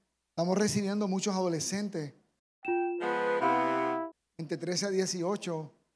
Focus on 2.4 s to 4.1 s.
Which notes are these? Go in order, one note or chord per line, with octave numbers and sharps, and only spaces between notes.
F4 G5 E7
F3 G#3 B3 B4
C3 B3 E4 G4 F5 B5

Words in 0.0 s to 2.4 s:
Estamos recibiendo muchos adolescentes